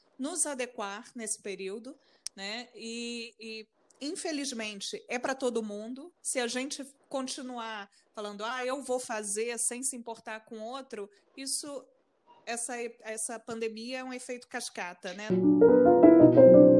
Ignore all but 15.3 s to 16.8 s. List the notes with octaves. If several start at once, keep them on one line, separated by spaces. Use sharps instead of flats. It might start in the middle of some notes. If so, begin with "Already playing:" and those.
Already playing: A#2 F#3
D4
A#4
B3 B4
F4 F5
B3
E4 E5
B2 D#4 D#5
C4 C5
F#3
D4 D5